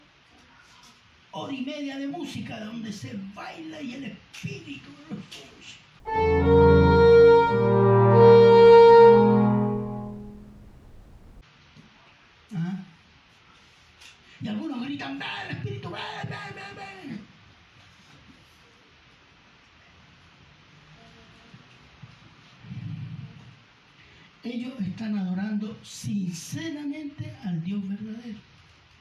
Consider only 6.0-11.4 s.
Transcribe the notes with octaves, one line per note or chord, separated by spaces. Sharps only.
E2 C#3 F#3 A4
A#4
A#2 G3
A#4
B2 G#3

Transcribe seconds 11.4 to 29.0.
¿Ah? Y algunos gritan, ven, espíritu, ven, ven, ven. Ellos están adorando sinceramente al Dios verdadero,